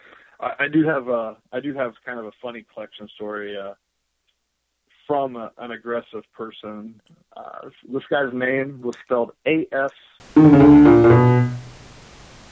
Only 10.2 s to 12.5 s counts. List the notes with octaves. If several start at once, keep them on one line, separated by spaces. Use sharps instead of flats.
D#3
D3
C#3
D2 D3
A#2
A#2
B2